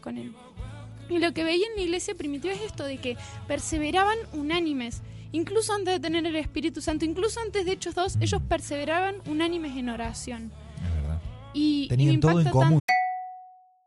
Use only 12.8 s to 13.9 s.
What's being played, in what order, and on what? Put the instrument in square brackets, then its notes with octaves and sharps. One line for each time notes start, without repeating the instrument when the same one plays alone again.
[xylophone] F#5 B6 D#7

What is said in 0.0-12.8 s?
con él? Y lo que veía en la iglesia primitiva es esto de que perseveraban unánimes. Incluso antes de tener el Espíritu Santo, incluso antes de Hechos 2, ellos perseveraban unánimes en oración. Y, y me Tenían todo en común,